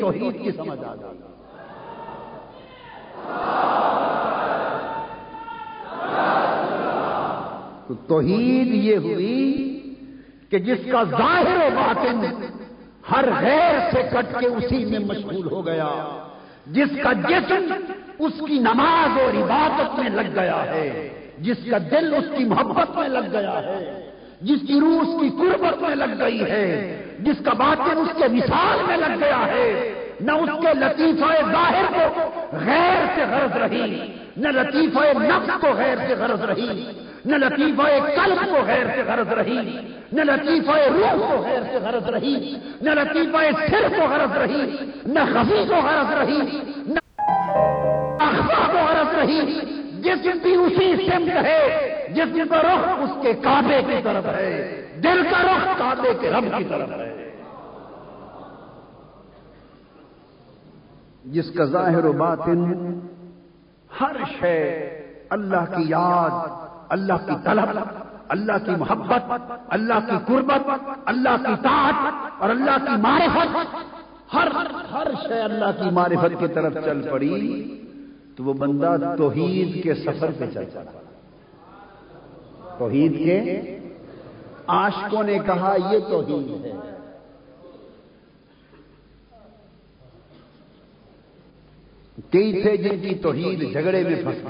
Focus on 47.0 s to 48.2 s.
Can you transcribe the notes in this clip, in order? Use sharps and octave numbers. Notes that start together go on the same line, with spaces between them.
G#5
F3 G5 B5
D5
D2 C5 D#5
D3 C5 D#5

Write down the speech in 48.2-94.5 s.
اخبا کو غرض رہی۔ جسم بھی اسی سمت ہے جسم کا رخ اس کے کعبے کی طرف ہے۔ دل کا رخ کعبے کے رب کی طرف ہے۔ جس کا ظاہر و باطن، ہر شے اللہ کی یاد، اللہ کی طلب، اللہ کی محبت، اللہ کی قربت، اللہ کی طاعت اور اللہ کی معرفت، ہر ہر شے اللہ کی معرفت کی طرف چل پڑی، تو وہ بندہ توحید کے سفر پہ چل چلا توحید کے عاشقوں نے کہا، یہ توحید ہے۔ کئی تھے جن کی توحید جھگڑے میں پھنس